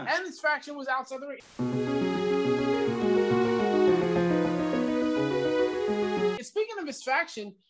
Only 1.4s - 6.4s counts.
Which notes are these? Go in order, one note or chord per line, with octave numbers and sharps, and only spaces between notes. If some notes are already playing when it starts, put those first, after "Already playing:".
B2 G#4
B2
C#4
F#3
F#3
C#4
B2
C#4
F#4 A#4
A#2
G#3
A#4
A#2
A#4
G#3
D#4
F3 G#4
F3
F3 B4
D#4
F3 C#5
D#4
B3 B4
D#4
D#4
C#3
F#4
D#4
F#4 G#4
F#4
G#3
F#4
F#3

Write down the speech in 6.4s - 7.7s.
And speaking of his faction,